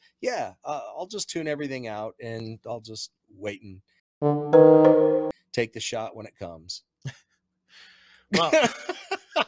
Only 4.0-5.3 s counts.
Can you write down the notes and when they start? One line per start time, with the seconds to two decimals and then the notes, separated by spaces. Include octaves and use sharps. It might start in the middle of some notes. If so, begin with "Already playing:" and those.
4.22 D3
4.53 D#3 B4
4.85 C5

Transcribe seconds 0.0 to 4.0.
yeah, uh, I'll just tune everything out and I'll just wait and